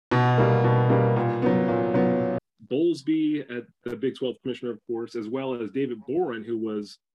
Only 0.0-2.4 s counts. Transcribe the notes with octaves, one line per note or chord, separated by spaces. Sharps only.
B2
G3 A#3
B2
G3 A#3
A#2
F#3 B3
A#2
F#3 B3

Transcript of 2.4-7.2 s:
Bowlesby, at the Big 12 commissioner, of course, as well as David Boren, who was